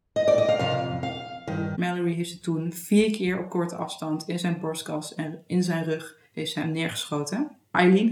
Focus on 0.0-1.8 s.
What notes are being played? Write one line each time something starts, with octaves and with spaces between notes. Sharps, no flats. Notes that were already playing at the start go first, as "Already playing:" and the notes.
D#5
D5
D#5
F5
F2 C3 F5
F5
G2 D#3